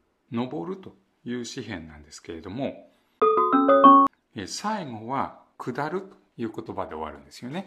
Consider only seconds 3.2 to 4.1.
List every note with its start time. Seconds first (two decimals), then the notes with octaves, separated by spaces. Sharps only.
3.22 A4 D#6
3.37 F#4 D#6
3.53 C#4 E6
3.68 C#5 D#6
3.84 C#4 C#6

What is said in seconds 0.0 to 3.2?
登るという詩篇なんですけれども、